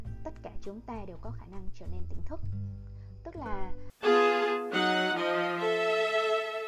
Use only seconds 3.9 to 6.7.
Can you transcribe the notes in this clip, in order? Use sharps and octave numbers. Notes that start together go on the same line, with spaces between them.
B3 F4 G#4 A5
F#3 D#4 F#5
F3 D#5
A4 E5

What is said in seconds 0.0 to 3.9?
tất cả chúng ta đều có khả năng trở nên tỉnh thức. Tức là